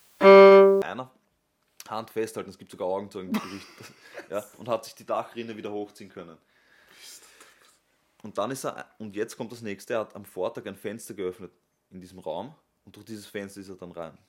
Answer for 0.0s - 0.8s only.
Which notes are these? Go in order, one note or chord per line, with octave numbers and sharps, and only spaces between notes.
G3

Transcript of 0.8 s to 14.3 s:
einer Hand festhalten. Es gibt sogar Augenzeugenbericht. ja, und hat sich die Dachrinne wieder hochziehen können. Und dann ist er, und jetzt kommt das nächste, er hat am Vortag ein Fenster geöffnet in diesem Raum und durch dieses Fenster ist er dann rein.